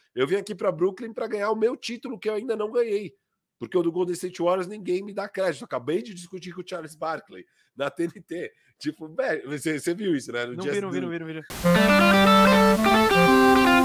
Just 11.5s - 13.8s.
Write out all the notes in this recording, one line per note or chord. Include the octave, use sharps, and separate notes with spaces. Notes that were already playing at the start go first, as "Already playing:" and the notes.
F3
G3 A3
D4
F4
G4
A4
C5
A4
A3
G4
A3 A4
F3 G4
C4
G4
F4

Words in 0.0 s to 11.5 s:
Eu vim aqui para Brooklyn para ganhar o meu título que eu ainda não ganhei. Porque o do Golden State Warriors ninguém me dá crédito. acabei de discutir com o Charles Barkley na TNT. Tipo, velho, você, você viu isso, né? No não vi, não vi, não vi, não vi.